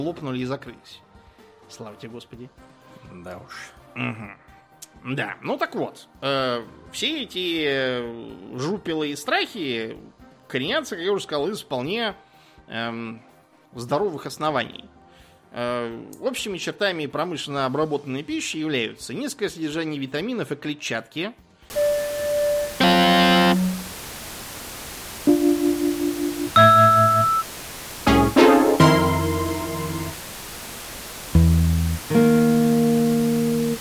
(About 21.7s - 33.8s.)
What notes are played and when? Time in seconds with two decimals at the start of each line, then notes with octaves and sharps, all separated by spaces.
21.75 D5
22.81 F#3 C4 F4
25.27 D4 F4
26.56 A2 E5 E6 G#6
28.06 C2 A2 C#4 G#4
28.36 C4 C#4 D#4 F4 G#4 A4
28.80 F2 D#3 E4 A#4 C6
31.35 E2
32.10 D#3 A#3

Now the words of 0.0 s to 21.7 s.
лопнули и закрылись. Славьте Господи. Да уж. Угу. Да, ну так вот, э, все эти э, жупелы и страхи коренятся, как я уже сказал, из вполне э, здоровых оснований. Э, общими чертами промышленно обработанной пищи являются низкое содержание витаминов и клетчатки.